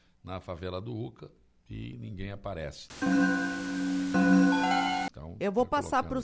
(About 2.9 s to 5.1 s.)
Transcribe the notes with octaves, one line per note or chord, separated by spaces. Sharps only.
F#3 C#4 G6
F#6
G6
F#3 C#4 F#6
F#6
A5
F#5
G5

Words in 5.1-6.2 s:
Então, Eu vou passar para o.